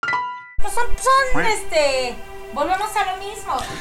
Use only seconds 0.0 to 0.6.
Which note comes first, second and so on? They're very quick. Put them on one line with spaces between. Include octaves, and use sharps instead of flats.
F6 B6 B5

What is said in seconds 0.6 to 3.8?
pues son, son este, volvemos a lo mismo,